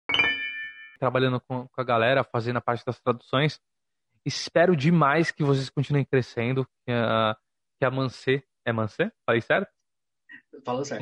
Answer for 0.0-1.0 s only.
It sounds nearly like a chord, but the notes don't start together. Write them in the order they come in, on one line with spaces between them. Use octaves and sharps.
C#7 F#7 D7 A6